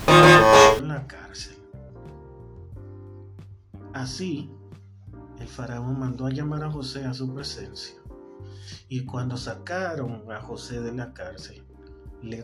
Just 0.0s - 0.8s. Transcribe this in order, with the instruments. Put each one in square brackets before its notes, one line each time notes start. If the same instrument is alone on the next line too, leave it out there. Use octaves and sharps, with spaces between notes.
[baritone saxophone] A#2 [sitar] D#3 F3
[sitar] D#3 F3
[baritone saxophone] A2
[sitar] G#3 A#3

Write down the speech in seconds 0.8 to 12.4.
en la cárcel. Así el faraón mandó a llamar a José a su presencia. Y cuando sacaron a José de la cárcel, le